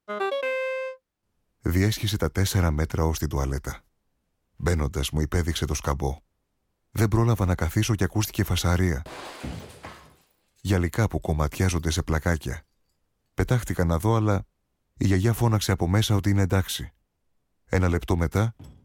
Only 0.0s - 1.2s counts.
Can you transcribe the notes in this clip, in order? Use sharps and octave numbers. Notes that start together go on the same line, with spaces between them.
G#3
G4
C#5
C5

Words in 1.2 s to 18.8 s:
Διέσχισε τα τέσσερα μέτρα ως την τουαλέτα. Μπαίνοντας, μου υπέδειξε το σκαμπό. Δεν πρόλαβα να καθίσω και ακούστηκε φασαρία. Γυαλικά που κομματιάζονται σε πλακάκια. Πετάχτηκα να δω, αλλά η γιαγιά φώναξε από μέσα ότι είναι εντάξει. Ένα λεπτό μετά